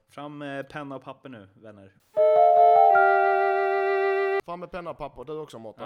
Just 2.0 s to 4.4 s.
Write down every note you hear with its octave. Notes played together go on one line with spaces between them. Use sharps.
A4 D#5
F5
A4 F5
G5
G4 F6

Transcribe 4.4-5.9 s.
Fram med penna och papper. Du också Mårten.